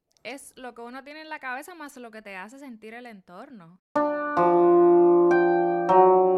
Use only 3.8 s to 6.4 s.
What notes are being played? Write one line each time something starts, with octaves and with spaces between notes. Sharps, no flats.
D4
F3
G5
F#3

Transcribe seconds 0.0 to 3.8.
es lo que uno tiene en la cabeza más lo que te hace sentir el entorno.